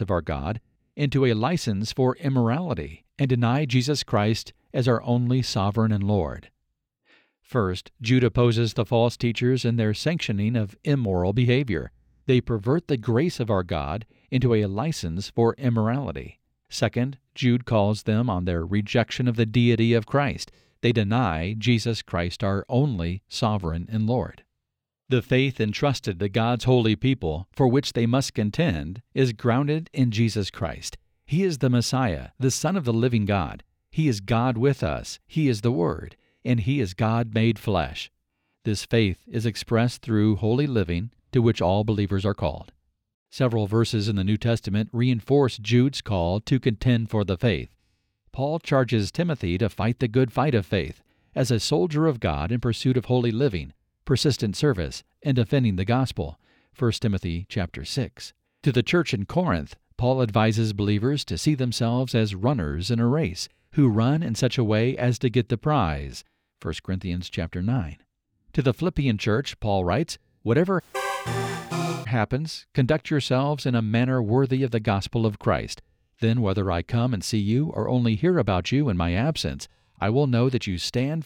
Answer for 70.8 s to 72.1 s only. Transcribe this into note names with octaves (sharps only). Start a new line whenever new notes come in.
G4 C5 C#5 G5 B5
E2 A#2 G4 A6
C3 E3 F4 D#6 D7